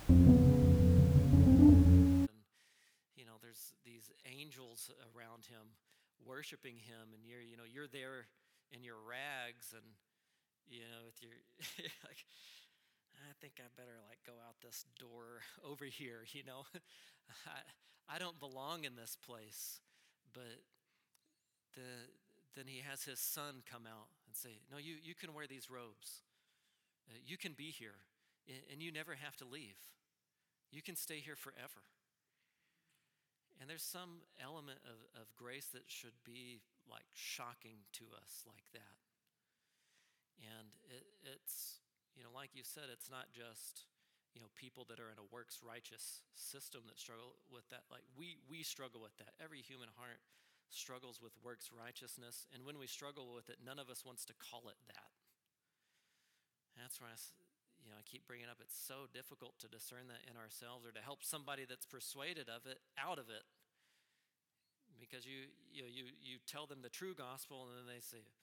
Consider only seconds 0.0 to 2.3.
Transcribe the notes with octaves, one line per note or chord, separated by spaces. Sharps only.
F2 C4
C#3 B3
C#3
F2
F2
C#3
C#3
F2 C#4
F2 C4
D4
F2 C#4
F2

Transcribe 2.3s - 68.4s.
and you know there's these angels around him worshiping him and you're you know you're there in your rags and you know with your like I think I better like go out this door over here, you know. I, I don't belong in this place. But the, then he has his son come out and say, No, you, you can wear these robes. Uh, you can be here, and you never have to leave. You can stay here forever. And there's some element of, of grace that should be like shocking to us like that. And it, it's, you know, like you said, it's not just, you know, people that are in a works righteous system that struggle with that. Like we, we struggle with that. Every human heart struggles with works righteousness. And when we struggle with it, none of us wants to call it that. That's why I, you know, I keep bringing up it's so difficult to discern that in ourselves or to help somebody that's persuaded of it out of it. Because you, you, know, you, you tell them the true gospel and then they say,